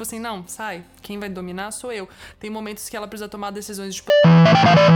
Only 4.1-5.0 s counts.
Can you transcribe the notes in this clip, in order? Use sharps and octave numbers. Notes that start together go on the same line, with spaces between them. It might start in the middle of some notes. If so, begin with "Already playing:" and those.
Already playing: D5
E3
A2 E5
G5
E3 F5
D5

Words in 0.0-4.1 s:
assim, não, sai, quem vai dominar sou eu. Tem momentos que ela precisa tomar decisões, tipo